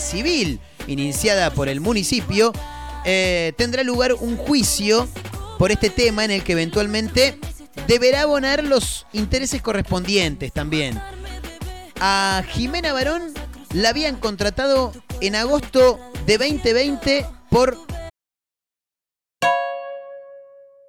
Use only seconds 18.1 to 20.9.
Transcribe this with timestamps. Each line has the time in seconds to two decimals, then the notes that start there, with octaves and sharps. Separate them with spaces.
19.42 C#5 F5 B5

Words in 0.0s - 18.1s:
civil iniciada por el municipio, eh, tendrá lugar un juicio por este tema en el que eventualmente deberá abonar los intereses correspondientes también. A Jimena Barón la habían contratado en agosto de 2020 por